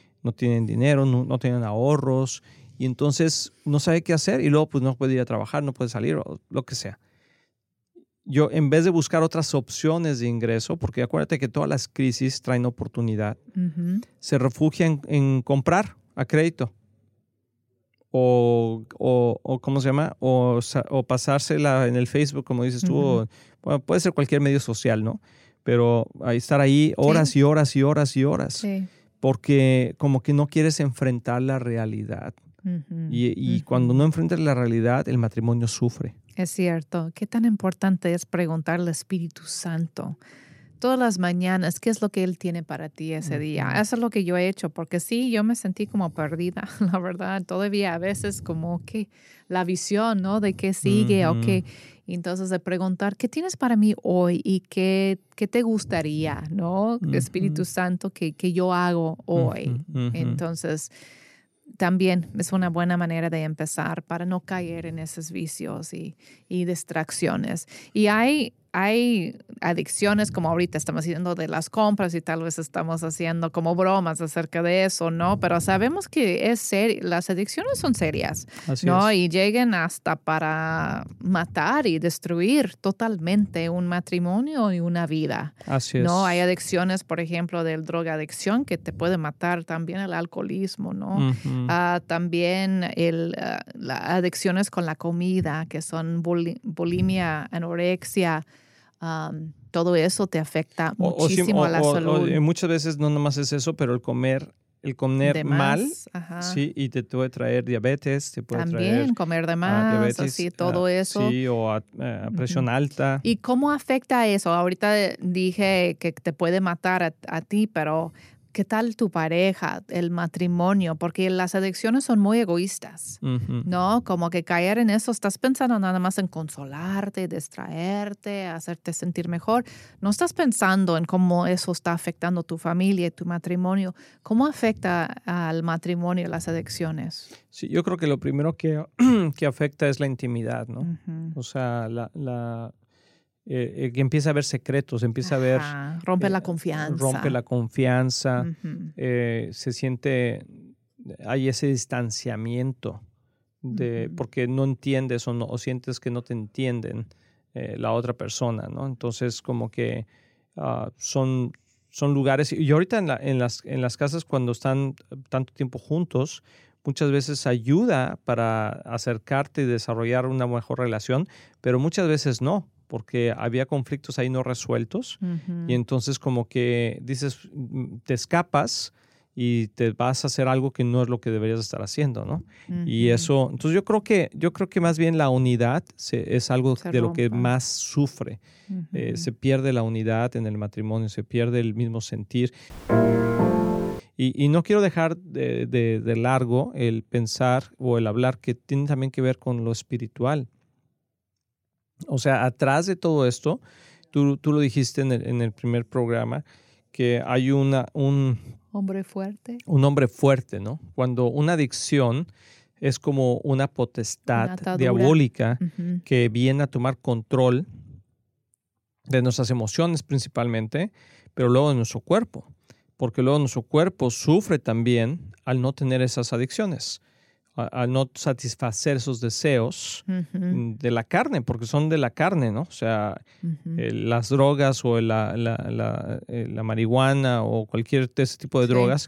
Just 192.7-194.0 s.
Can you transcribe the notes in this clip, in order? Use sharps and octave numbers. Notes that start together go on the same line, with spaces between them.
A#2 G3 A#3 E4
G2 F3 A3